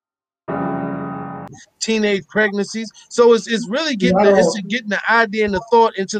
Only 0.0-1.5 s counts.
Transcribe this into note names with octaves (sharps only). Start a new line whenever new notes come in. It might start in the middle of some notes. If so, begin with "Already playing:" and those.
F#1 F2 C#3 E3 G3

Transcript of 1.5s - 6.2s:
teenage pregnancies. So it's, it's really getting Yeah, the, it's getting the idea and the thought into